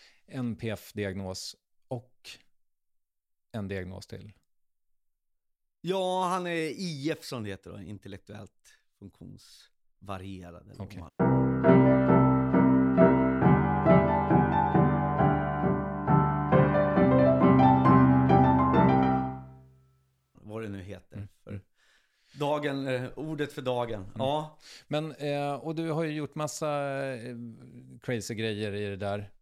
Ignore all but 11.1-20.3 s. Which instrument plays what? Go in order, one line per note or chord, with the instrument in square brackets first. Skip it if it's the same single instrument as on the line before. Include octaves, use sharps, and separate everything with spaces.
[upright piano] C2 C3 E3 G3
C2 C3 G3 E5
D5
C2 C3 G3 A4
C2 C3 G3
C2 C3 G3 E5
E2 D3 G3
E2 D3 G3 E5
A5
E2 D3 G3
A5
E2 D3 G3
D2 D3 G3 G5
D2 D3 G3
D2 D3 G3 A4
D2 D3 G3 C5
D5
E2 C3 G3 D5
C5
D5
E5
E2 C3 G3 C6
G5
A5
E2 C3 G3 C6
E2 C3 G3 G5
A5
C6
C2 C3 G3 A5
G5
G5